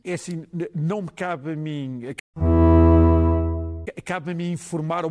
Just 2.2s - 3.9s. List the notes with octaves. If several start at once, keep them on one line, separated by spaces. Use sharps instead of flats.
E2 E4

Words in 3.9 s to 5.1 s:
cabe a mim informar, ou